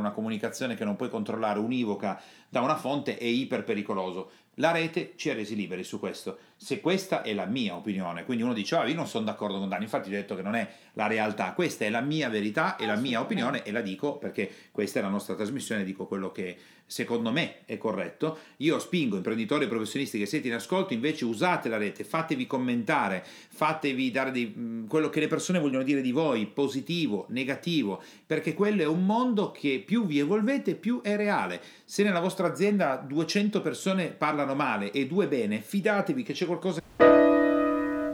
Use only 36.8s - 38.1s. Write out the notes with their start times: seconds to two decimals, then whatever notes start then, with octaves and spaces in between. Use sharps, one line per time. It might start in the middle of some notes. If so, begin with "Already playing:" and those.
37.00 D4 E4 B4 D#5